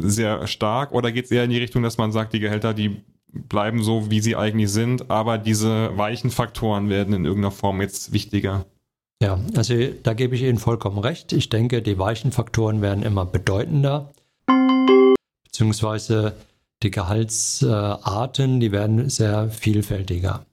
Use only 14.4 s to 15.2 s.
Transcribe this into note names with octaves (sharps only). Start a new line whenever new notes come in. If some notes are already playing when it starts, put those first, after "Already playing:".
C4 C6
C6
G4 C6